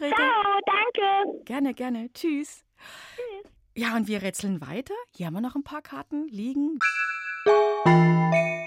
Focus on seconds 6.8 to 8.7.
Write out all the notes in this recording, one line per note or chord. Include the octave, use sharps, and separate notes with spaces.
E6 F#6 G#6 D7 E7
G#4 E5 G#5 C#6
E3 F4 G5 B5 A6 C7
E5 C#7 D#7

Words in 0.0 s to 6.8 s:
Greta. Ciao, danke. Gerne, gerne. Tschüss. Tschüss. Ja, und wir rätseln weiter. Hier haben wir noch ein paar Karten liegen.